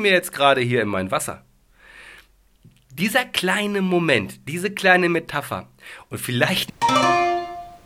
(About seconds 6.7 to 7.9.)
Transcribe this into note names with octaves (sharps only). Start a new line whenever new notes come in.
A#4
C4
D5
F4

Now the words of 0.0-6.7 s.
mir jetzt gerade hier in mein Wasser? Dieser kleine Moment, diese kleine Metapher, und vielleicht